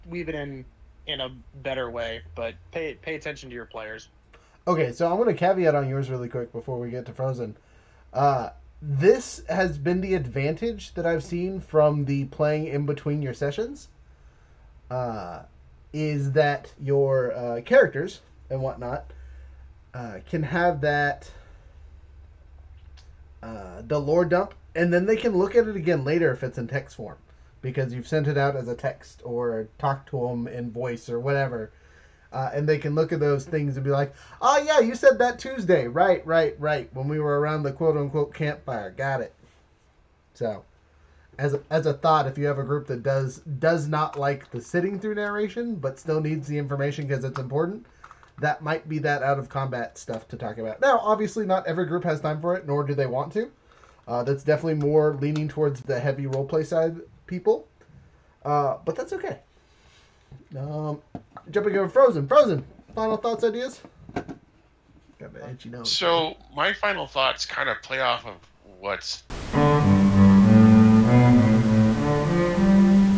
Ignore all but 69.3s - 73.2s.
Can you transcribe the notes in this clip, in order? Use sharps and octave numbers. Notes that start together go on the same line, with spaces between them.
D3
G2
G2
A2
B2
A2
A2
D3
F3
G3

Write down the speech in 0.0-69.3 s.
weave it in in a better way. But pay pay attention to your players. Okay, so I'm going to caveat on yours really quick before we get to Frozen. Uh, this has been the advantage that I've seen from the playing in between your sessions. Uh, is that your uh, characters and whatnot uh, can have that uh, the lore dump, and then they can look at it again later if it's in text form, because you've sent it out as a text or talked to them in voice or whatever. Uh, and they can look at those things and be like, "Oh yeah, you said that Tuesday, right, right, right, when we were around the quote unquote campfire." Got it. So, as a, as a thought, if you have a group that does does not like the sitting through narration but still needs the information because it's important, that might be that out of combat stuff to talk about. Now, obviously, not every group has time for it, nor do they want to. Uh, that's definitely more leaning towards the heavy roleplay side people, uh, but that's okay. Um, jumping over Frozen. Frozen. Final thoughts, ideas. Got my itchy nose. So my final thoughts kind of play off of what's